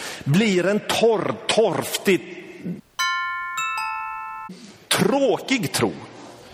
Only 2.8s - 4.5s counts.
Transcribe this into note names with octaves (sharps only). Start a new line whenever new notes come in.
C6 F6 A6 C#7
E6 E7
A5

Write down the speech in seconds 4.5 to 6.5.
tråkig tro.